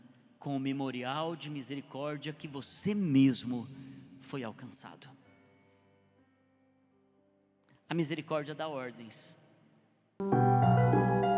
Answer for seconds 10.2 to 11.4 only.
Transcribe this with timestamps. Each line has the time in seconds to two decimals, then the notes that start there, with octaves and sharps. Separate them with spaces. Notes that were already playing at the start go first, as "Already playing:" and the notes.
Already playing: G3
10.32 B2 G5
10.62 B1 F5
10.77 B4
10.93 G3 G#5
11.08 G#5
11.23 F5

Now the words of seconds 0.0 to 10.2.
com o memorial de misericórdia que você mesmo foi alcançado. A misericórdia dá ordens.